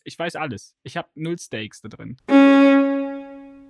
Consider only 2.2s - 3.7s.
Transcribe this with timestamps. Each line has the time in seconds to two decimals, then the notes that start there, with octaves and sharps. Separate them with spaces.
2.30 C#4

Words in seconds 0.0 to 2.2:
Ich weiß alles. Ich habe null Stakes da drin.